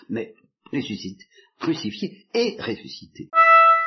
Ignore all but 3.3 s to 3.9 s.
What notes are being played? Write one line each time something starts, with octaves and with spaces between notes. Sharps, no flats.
E5